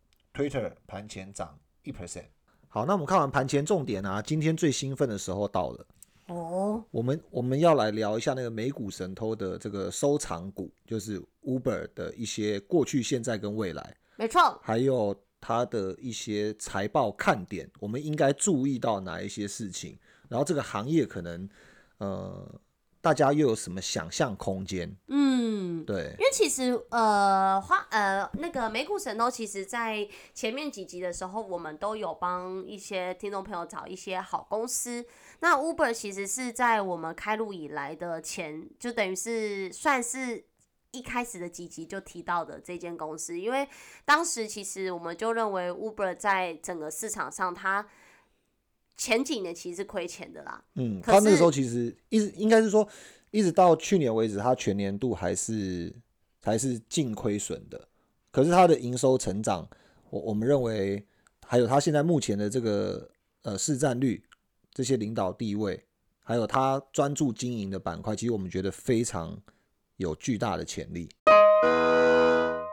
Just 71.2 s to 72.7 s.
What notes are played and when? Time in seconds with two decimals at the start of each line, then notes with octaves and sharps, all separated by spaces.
71.27 D#5 C6
71.62 E2 B4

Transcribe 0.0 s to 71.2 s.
Twitter 盘前涨一 percent。好，那我们看完盘前重点啊，今天最兴奋的时候到了。哦，我们我们要来聊一下那个美股神偷的这个收藏股，就是 Uber 的一些过去、现在跟未来，没错，还有它的一些财报看点，我们应该注意到哪一些事情？然后这个行业可能呃。大家又有什么想象空间？嗯，对，因为其实呃花呃那个美股神偷，其实在前面几集的时候，我们都有帮一些听众朋友找一些好公司。那 Uber 其实是在我们开路以来的前，就等于是算是 一开始的几集就提到的这间公司，因为 当时其实我们就认为 Uber 在整个市场上它。前几年其实是亏钱的啦，嗯，他那个时候其实一直应该是说，一直到去年为止，它全年度还是还是净亏损的。可是它的营收成长，我我们认为，还有它现在目前的这个呃市占率、这些领导地位，还有它专注经营的板块，其实我们觉得非常有巨大的潜力。